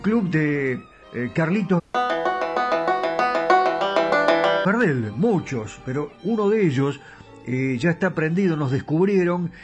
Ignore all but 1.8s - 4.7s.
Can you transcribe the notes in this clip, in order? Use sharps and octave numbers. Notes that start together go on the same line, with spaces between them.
B3
E3
F#4
E3
B3
E3
F#4
E3
B3
E3
F#4
E3
G3
E3
D4
E3
G3